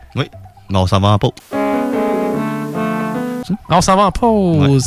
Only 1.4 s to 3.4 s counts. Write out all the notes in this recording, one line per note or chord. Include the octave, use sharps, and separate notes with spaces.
G#3 C#4
B3
G#3 A3
F#3
D3 A3
F3 A3
B3